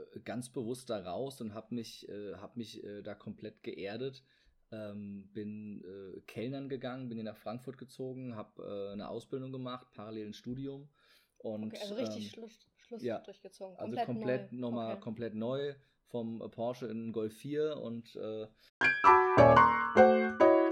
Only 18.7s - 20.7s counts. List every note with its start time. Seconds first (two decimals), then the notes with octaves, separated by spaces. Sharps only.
18.81 G6 G#6 D7
19.04 F#4 A5 B5 D6 E6
19.37 D#1 C#5 D5 E5 G#5
19.56 A#5 C6 C#6 F#6
19.95 A3 F#4 C5 F#5
20.40 E4 F#4 C#5 D#5